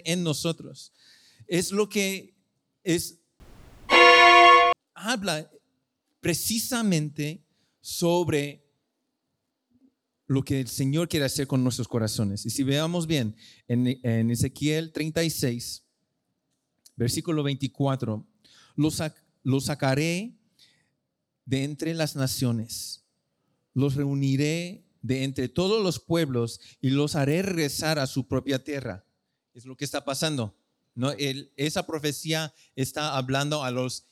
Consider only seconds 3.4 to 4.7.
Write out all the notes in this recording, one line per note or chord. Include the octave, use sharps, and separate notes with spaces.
F4 B4 C#6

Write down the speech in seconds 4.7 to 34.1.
habla precisamente sobre lo que el Señor quiere hacer con nuestros corazones. Y si veamos bien, en, Ezequiel 36, versículo 24, los, los sacaré de entre las naciones, los reuniré de entre todos los pueblos y los haré regresar a su propia tierra. Es lo que está pasando. ¿no? esa profecía está hablando a los